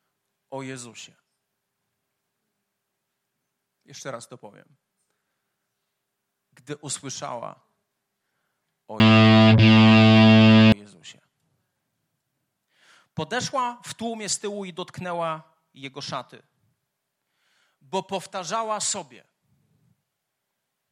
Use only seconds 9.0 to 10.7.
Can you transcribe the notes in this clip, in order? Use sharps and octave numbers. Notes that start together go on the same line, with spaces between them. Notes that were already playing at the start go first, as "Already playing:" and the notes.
Already playing: A2
A2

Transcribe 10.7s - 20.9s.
Jezusie. Podeszła w tłumie z tyłu i dotknęła jego szaty, bo powtarzała sobie: